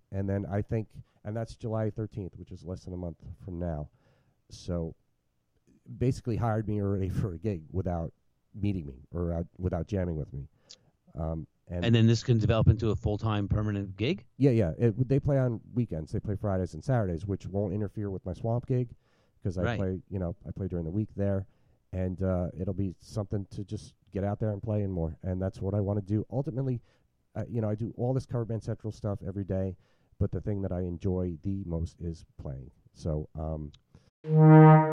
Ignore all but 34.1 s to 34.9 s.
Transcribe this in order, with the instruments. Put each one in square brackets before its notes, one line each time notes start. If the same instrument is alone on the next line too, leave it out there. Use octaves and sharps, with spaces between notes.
[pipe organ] D#3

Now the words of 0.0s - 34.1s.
And then I think, and that's July 13th, which is less than a month from now. So basically hired me already for a gig without meeting me or uh, without jamming with me. Um, and, And then this can develop into a full time permanent gig. yeah, yeah, it, they play on weekends. They play Fridays and Saturdays, which won't interfere with my Swamp gig because I Right. play, you know, I play during the week there, and uh, it'll be something to just get out there and play and more. And that's what I want to do. Ultimately, uh, you know, I do all this cover band central stuff every day, but the thing that I enjoy the most is playing. So, um,